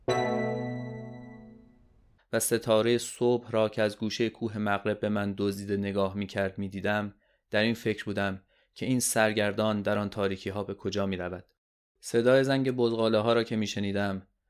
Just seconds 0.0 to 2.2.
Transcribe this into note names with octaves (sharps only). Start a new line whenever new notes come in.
B2 A3 B6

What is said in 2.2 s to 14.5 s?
و ستاره صبح را که از گوشه کوه مغرب به من دزدیده نگاه می‌کرد می‌دیدم در این فکر بودم که این سرگردان در آن تاریکی ها به کجا می رود. صدای زنگ بزغاله ها را که می شنیدم